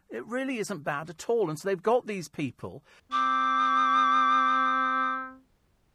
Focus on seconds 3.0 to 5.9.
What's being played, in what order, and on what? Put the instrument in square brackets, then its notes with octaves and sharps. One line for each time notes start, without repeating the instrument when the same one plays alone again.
[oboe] C4 [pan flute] D6